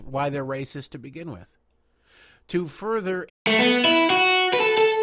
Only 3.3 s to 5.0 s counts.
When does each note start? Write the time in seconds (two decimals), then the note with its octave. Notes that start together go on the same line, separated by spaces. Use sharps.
3.47 A3
3.59 B3
3.85 E4
4.10 F#4
4.53 B4
4.60 A4
4.78 A4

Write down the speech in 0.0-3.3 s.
why they're racist to begin with. To further